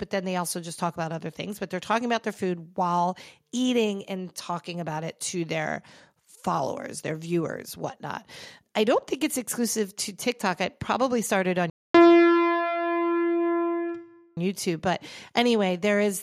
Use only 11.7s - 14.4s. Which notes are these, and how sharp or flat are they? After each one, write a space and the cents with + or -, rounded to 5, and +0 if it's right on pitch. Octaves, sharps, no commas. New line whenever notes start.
F4 -45